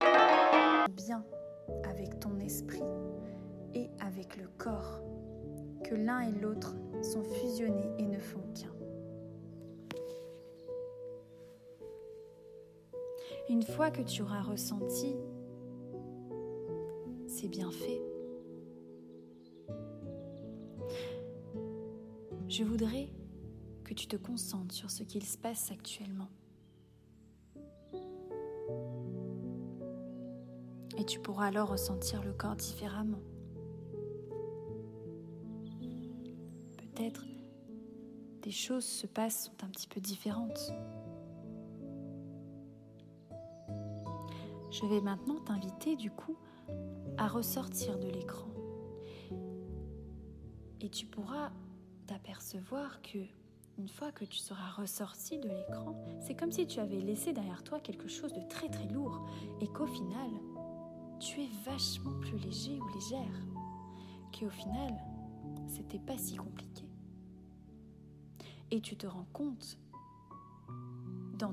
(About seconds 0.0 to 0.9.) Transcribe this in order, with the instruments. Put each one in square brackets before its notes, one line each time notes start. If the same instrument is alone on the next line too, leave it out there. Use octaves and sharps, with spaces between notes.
[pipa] E3 C#4 D#5 [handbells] F4
[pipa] F3 A4 [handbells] D#5 F#5 G#5
[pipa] D#4 F4 C#5
[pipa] E3 A3 E4 [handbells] D#4 D#6
[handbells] F5 D#6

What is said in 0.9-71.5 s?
bien avec ton esprit et avec le corps, que l'un et l'autre sont fusionnés et ne font qu'un. Une fois que tu auras ressenti ces bienfaits, Je voudrais que tu te concentres sur ce qu'il se passe actuellement. Et tu pourras alors ressentir le corps différemment. Peut-être des choses se passent sont un petit peu différentes. Je vais maintenant t'inviter du coup à ressortir de l'écran. Et tu pourras d'apercevoir que une fois que tu seras ressorti de l'écran, c'est comme si tu avais laissé derrière toi quelque chose de très très lourd et qu'au final, tu es vachement plus léger ou légère. Qu'au final, c'était pas si compliqué. Et tu te rends compte dans